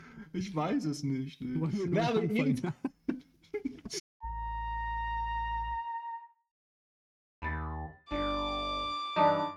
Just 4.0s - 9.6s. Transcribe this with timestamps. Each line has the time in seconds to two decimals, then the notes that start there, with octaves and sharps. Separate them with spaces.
4.23 A1 A#5
7.42 D#2 B5 A6
8.11 G1 D4 D6
9.16 G2 E3 D4 D#4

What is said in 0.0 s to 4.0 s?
Ich weiß es nicht. nur Na, aber irgend-